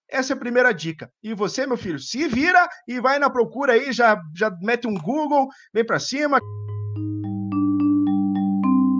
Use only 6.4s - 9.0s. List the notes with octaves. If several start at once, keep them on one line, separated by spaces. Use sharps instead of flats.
G#2
G#2
D#4
G3
D4
D4
G3
G3
C4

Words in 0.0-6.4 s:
Essa é a primeira dica. E você, meu filho, se vira e vai na procura aí, já, já mete um Google, vem para cima.